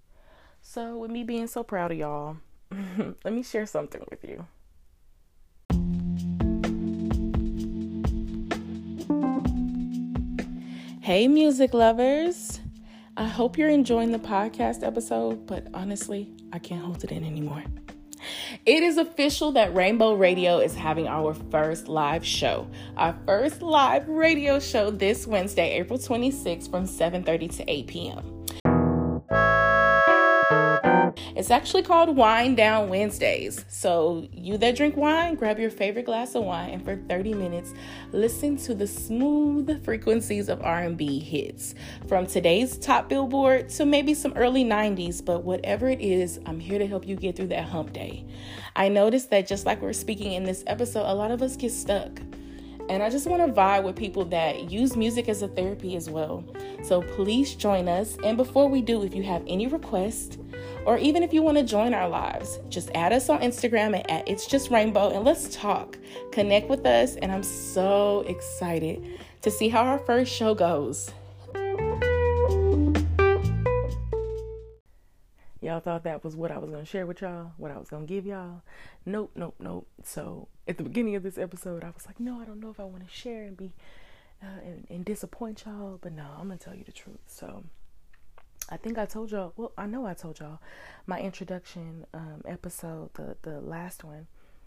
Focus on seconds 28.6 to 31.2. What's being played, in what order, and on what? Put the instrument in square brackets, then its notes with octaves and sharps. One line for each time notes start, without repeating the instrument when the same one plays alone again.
[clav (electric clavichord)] E2 B2 D#3
[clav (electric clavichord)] A1 [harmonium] C#5 E5
[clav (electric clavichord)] E4 F#4 D5
D#3 A4
[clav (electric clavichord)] F3 B3 D4 [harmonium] F#3 G5